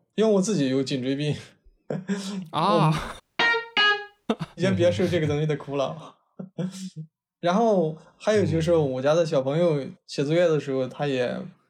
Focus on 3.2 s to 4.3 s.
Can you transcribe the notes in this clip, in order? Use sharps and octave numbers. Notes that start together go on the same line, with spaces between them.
A#4
G#4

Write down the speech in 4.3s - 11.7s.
先别受这个东西的苦恼。然后还有就是我家的小朋友写作业的时候，他也。